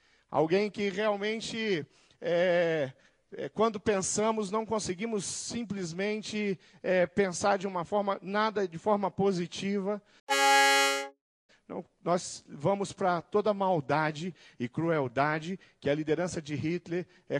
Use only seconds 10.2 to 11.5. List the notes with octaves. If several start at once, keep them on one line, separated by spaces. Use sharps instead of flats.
C#4 G#4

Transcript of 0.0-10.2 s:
Alguém que realmente, é, é, quando pensamos, não conseguimos simplesmente é, pensar de uma forma, nada de forma positiva.